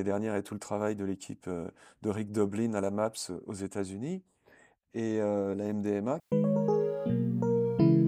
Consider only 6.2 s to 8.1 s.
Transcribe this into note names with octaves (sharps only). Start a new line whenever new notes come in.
D#3 G#3 B4
C#5
A#4
G#4
B2 F#3 A#3
A#4
C#3 E3 G#3 E4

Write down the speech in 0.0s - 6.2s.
dernière et tout le travail de l'équipe euh, de Rick Doblin à la MAPS aux États-Unis. Et euh, la MDMA